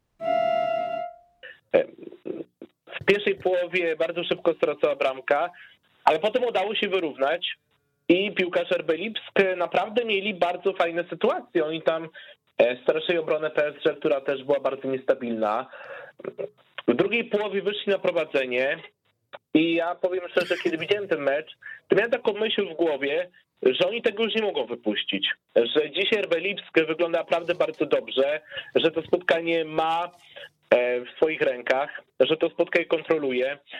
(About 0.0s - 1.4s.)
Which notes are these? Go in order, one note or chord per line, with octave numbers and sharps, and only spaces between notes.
E5 F5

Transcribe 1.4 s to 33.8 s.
E, w pierwszej połowie bardzo szybko stracała bramka, ale potem udało się wyrównać i piłkarze Rbelipsk naprawdę mieli bardzo fajne sytuacje. Oni tam e, straszyli obronę PSG, która też była bardzo niestabilna. W drugiej połowie wyszli na prowadzenie i ja powiem szczerze, kiedy widziałem ten mecz, to miałem taką myśl w głowie, że oni tego już nie mogą wypuścić. Że dzisiaj Rbelipsk wygląda naprawdę bardzo dobrze, że to spotkanie ma e, w swoich rękach, że to spotkanie kontroluje,